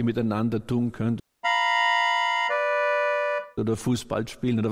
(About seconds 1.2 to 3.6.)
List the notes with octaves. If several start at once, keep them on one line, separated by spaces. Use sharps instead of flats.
F5 A#5 B5
B4 D5